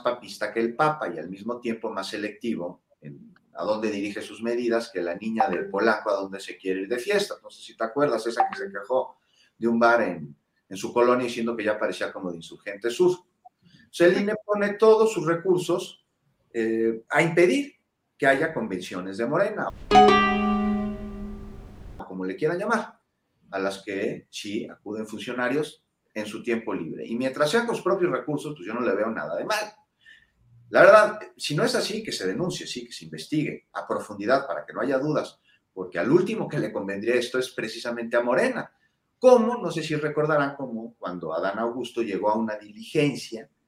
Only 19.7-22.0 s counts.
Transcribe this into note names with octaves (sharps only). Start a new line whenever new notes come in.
G#3 G#4 F#5
G4